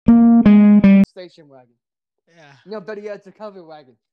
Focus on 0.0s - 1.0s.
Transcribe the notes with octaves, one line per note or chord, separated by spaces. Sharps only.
A#3
G#3
G3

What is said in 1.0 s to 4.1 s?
station wagon. Yeah. No, but yeah, it's a cover wagon